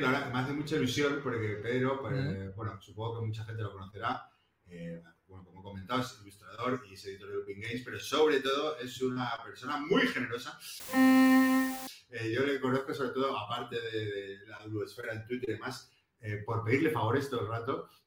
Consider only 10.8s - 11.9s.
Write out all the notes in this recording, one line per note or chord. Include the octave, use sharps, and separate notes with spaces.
C4